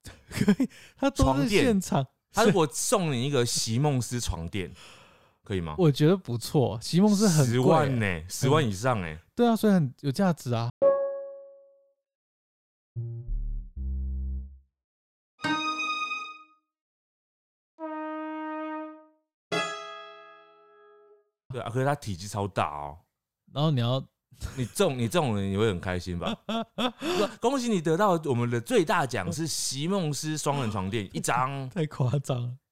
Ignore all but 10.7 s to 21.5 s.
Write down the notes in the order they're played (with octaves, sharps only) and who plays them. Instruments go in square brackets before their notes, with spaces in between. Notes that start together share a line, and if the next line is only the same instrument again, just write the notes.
[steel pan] C#5
[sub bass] A#2
D1
C2
[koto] D#4 [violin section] D#6
[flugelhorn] D#4
[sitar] G#4 E5